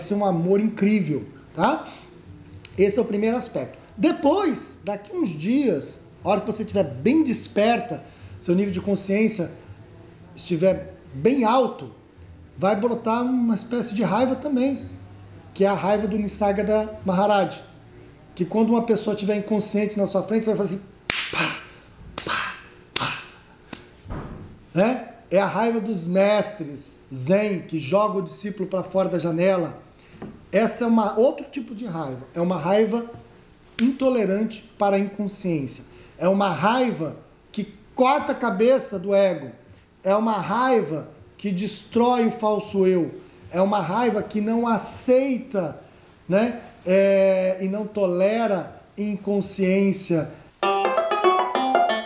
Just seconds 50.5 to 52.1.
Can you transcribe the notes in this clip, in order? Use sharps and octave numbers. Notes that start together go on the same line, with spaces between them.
G3
C5
E5
G#4
F#4
B5
C4
F5
A3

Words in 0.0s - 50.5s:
ser um amor incrível, tá? Esse é o primeiro aspecto. Depois, daqui uns dias, a hora que você estiver bem desperta, seu nível de consciência estiver bem alto, vai brotar uma espécie de raiva também, que é a raiva do Nisargada Maharaj. Que quando uma pessoa estiver inconsciente na sua frente, você vai fazer assim, pá, pá, pá. Né? É a raiva dos mestres zen que joga o discípulo para fora da janela. Essa é uma outro tipo de raiva. É uma raiva intolerante para a inconsciência. É uma raiva que corta a cabeça do ego. É uma raiva que destrói o falso eu. É uma raiva que não aceita, né? É, e não tolera inconsciência